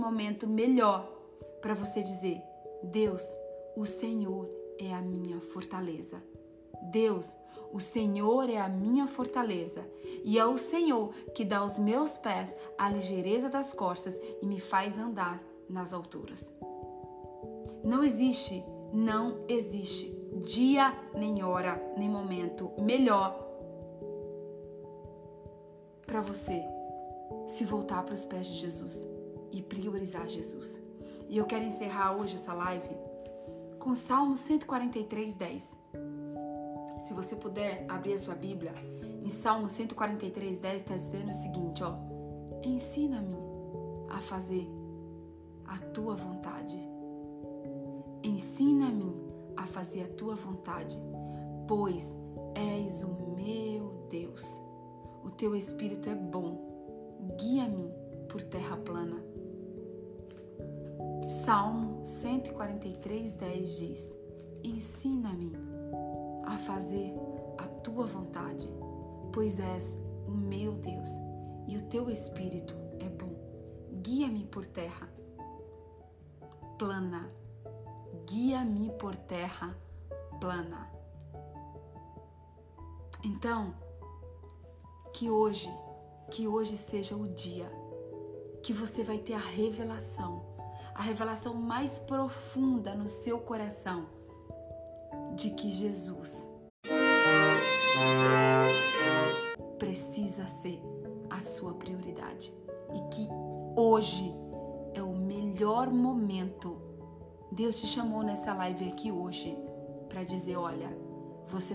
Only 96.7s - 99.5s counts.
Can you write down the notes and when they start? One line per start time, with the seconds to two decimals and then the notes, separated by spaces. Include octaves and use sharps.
96.88 C4 D#4 A#4
97.23 D#3 G3
97.58 C5
97.93 C3
98.29 A4
98.63 C5
98.97 C3 D#3 A#4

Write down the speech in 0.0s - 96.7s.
momento melhor para você dizer: Deus, o Senhor é a minha fortaleza. Deus, o Senhor é a minha fortaleza, e é o Senhor que dá aos meus pés a ligeireza das costas e me faz andar nas alturas. Não existe, não existe dia, nem hora, nem momento melhor para você se voltar para os pés de Jesus e priorizar Jesus. E eu quero encerrar hoje essa live com Salmo 143, 10. Se você puder abrir a sua Bíblia, em Salmo 143, 10 está dizendo o seguinte, ó. Ensina-me a fazer a tua vontade. Ensina-me a fazer a tua vontade, pois és o meu Deus. O teu espírito é bom. Guia-me por terra plana. Salmo 143, 10 diz: Ensina-me a fazer a tua vontade, pois és o meu Deus e o teu espírito é bom. Guia-me por terra plana. Guia-me por terra plana. Então, que hoje, que hoje seja o dia que você vai ter a revelação, a revelação mais profunda no seu coração de que Jesus